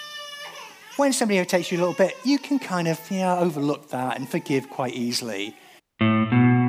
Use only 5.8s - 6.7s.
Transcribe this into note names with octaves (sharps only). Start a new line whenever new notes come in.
A2
B2